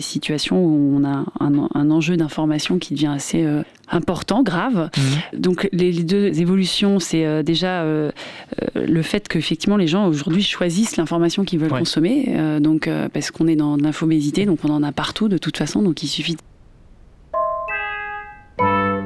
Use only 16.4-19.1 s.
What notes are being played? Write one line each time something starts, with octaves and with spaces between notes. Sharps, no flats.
D#5 E5 C6
G#4 G6 B6 E7
G2 A4 B4 C#7